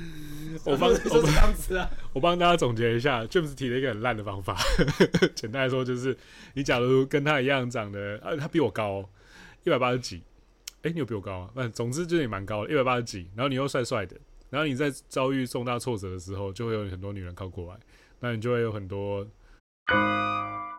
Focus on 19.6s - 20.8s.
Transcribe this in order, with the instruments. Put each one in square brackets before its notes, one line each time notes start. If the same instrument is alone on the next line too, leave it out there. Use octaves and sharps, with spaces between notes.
[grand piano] G#1 C5 C#7 [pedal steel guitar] F5 B5 F#6 [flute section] D6 [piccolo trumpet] D#6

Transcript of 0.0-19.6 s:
我帮 就是这样子啊， 我帮大家总结一下，James 提了一个很烂的方法。简单来说就是，你假如跟他一样长得，啊，他比我高一百八十几。哎、欸，你有比我高啊？那总之就是你蛮高的，一百八十几，然后你又帅帅的，然后你在遭遇重大挫折的时候，就会有很多女人靠过来，那你就会有很多